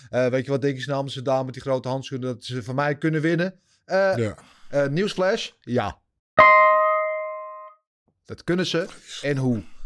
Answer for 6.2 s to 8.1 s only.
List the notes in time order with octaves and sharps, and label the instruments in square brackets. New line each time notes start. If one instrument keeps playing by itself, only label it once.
[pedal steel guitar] D#5 C6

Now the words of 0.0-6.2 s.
Weet je wat denk je zijn dame met die grote handschoenen dat ze van mij kunnen winnen? Ja, Nieuwsflash, ja,